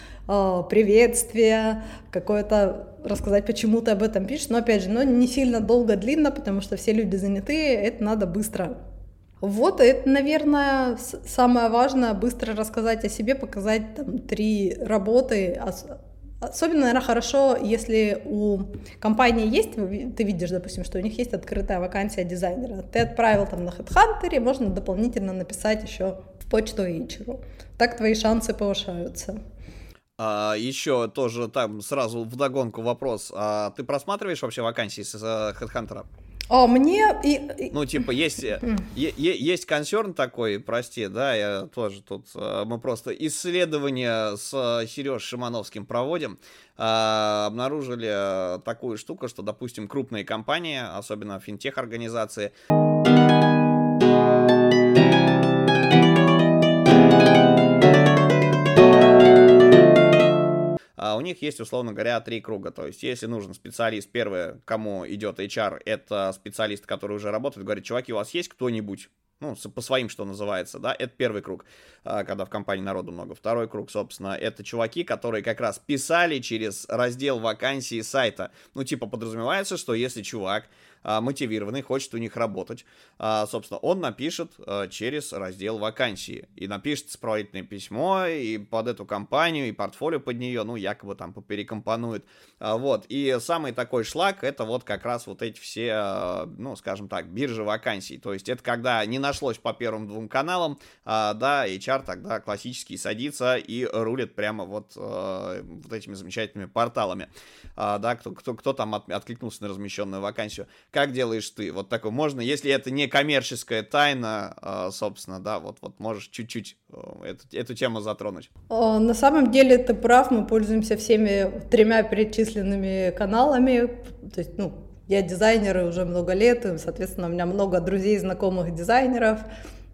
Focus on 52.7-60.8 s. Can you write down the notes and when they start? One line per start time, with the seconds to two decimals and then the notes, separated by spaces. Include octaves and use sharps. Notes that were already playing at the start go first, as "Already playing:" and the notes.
Already playing: D#3 G#3 B3 D#5
53.05 D#3 G3 B3 F5
53.17 F#5
53.29 G#5
53.42 G#5
54.01 B2 G#3 B3
54.49 A5
54.71 B5
54.95 C3 E3 G3 A#5
55.12 G#5
55.27 A5
55.43 A5
55.68 G#5
55.75 G5
55.83 G#5
55.91 E3 G3 B3 F#5
56.02 D5
56.16 C#5
56.27 D5
56.39 D#5
56.62 D5
56.86 C3 E3 G#3 B3 G5
57.11 F#5
57.20 G#5
57.26 G5
57.35 F#5
57.57 F5
57.82 D3 F#3 A3 E5
57.94 D5
58.06 C#5
58.17 C5
58.30 B4
58.42 C5
58.53 C5
58.66 C#5
58.76 B2 F#3 A3 D#5
58.93 D#5
59.01 E5
59.20 F5
59.25 F#5
59.36 F5
59.48 E5
59.60 D5
59.71 D3 F3 A3 D#5
59.96 F5
60.13 D#5
60.20 E5